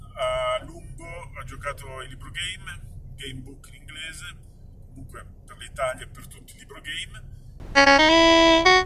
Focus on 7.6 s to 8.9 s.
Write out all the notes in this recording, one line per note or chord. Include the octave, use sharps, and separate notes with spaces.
C#4
C#4
D#4
E4
F#4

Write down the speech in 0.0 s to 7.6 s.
a lungo ha giocato ai libro game gamebook in inglese, comunque per l'Italia e per tutti i libro game.